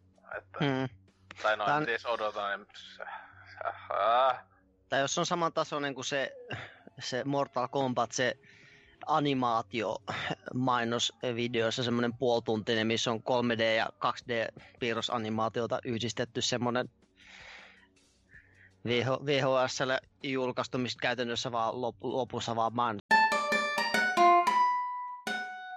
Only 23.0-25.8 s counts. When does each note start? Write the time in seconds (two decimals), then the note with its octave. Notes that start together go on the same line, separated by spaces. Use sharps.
23.11 A5
23.32 D5
23.52 D5
23.78 A#5
23.94 F#5
24.17 F4
24.47 B5
25.27 F#5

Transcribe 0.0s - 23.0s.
Että, mm. Tai no, Tän... en edes odotan. En... Äh. Tai jos on saman tasoinen kuin se, se Mortal Kombat, se animaatio mainosvideoissa semmoinen puoltuntinen, missä on 3D ja 2D piirrosanimaatiota yhdistetty semmoinen VHSlle julkaistu, mistä käytännössä vaan lopussa vaan